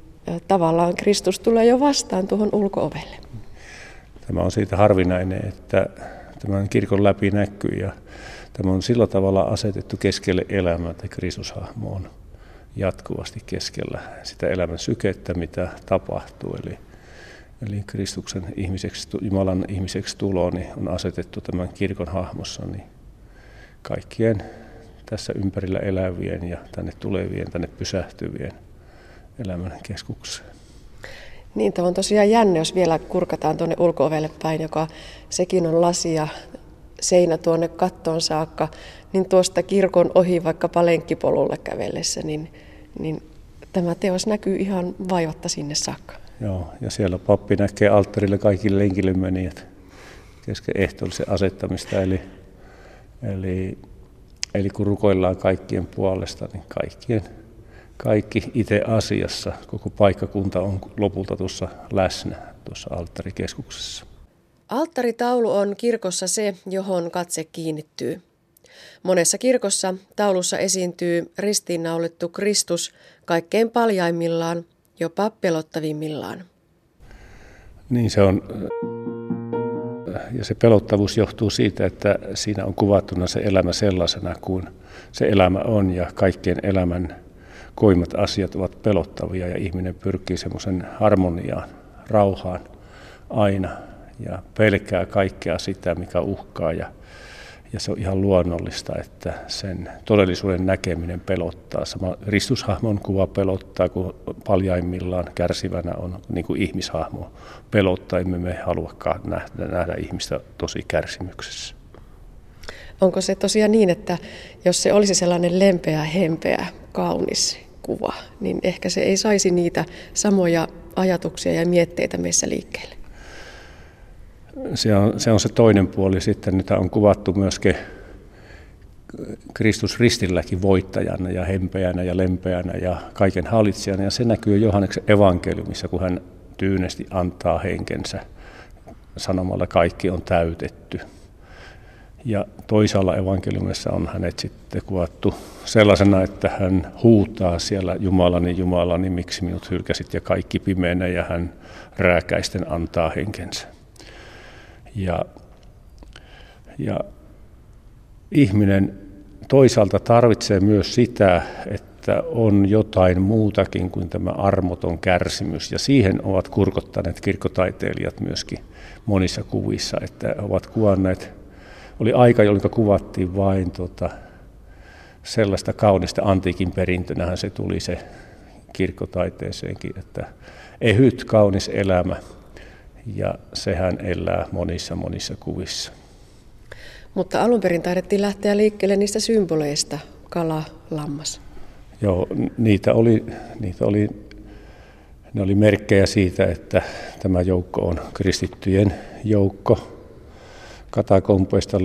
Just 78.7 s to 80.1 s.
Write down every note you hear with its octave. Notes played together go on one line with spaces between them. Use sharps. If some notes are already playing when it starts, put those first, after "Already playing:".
Already playing: A#4
A#2
A#2
A#2
B2 A#4
B2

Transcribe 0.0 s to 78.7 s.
tavallaan Kristus tulee jo vastaan tuohon ulkoovelle. Tämä on siitä harvinainen, että tämän kirkon läpi näkyy ja tämä on sillä tavalla asetettu keskelle elämää, että Kristushahmo on jatkuvasti keskellä sitä elämän sykettä, mitä tapahtuu. Eli, eli Kristuksen ihmiseksi, Jumalan ihmiseksi tulo niin on asetettu tämän kirkon hahmossa niin kaikkien tässä ympärillä elävien ja tänne tulevien, tänne pysähtyvien elämän keskukseen. Niin, tämä on tosiaan jännä, jos vielä kurkataan tuonne ulko päin, joka sekin on lasi ja seinä tuonne kattoon saakka, niin tuosta kirkon ohi vaikka palenkkipolulla kävellessä, niin, niin tämä teos näkyy ihan vaivatta sinne saakka. Joo, ja siellä pappi näkee alttarille kaikille lenkille menijät kesken ehtoollisen asettamista. Eli, eli, eli kun rukoillaan kaikkien puolesta, niin kaikkien, kaikki itse asiassa, koko paikkakunta on lopulta tuossa läsnä tuossa alttarikeskuksessa. Alttaritaulu on kirkossa se, johon katse kiinnittyy. Monessa kirkossa taulussa esiintyy ristiinnaulittu Kristus kaikkein paljaimmillaan, jopa pelottavimmillaan. Niin se on,